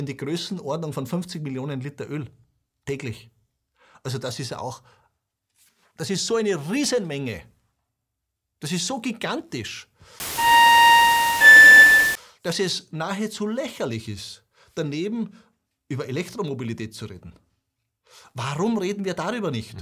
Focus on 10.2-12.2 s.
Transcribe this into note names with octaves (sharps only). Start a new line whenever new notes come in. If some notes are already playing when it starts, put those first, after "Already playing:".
A#5
A6